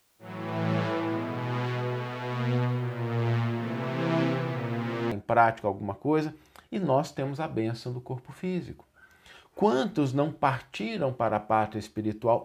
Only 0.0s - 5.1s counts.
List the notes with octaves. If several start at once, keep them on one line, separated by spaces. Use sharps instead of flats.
A2 E3 F#3
G3
B2 G#3
G#3
B2 A3
A#3
A#2
A3
C3 E3 A3
A#3
A#2 B3
C4